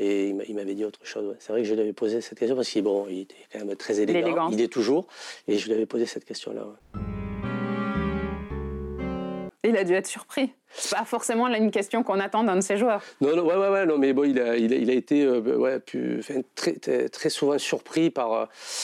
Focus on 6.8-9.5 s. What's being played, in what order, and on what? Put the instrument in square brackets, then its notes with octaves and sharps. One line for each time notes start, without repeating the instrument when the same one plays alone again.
[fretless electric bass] G#1 F2 G#2 [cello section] G3 G#3 [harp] E6
[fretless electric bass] B2 [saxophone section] C#4 G4
[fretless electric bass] D2 E3 F#3
[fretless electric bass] C#2 [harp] F#4 A4
[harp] D3 F#3 [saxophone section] C4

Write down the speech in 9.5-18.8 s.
Il a dû être surpris. Pas forcément une question qu'on attend d'un de ses joueurs. Non, non, ouais, ouais, ouais non, mais bon, il a, il a, été ouais, très, très, très, souvent surpris par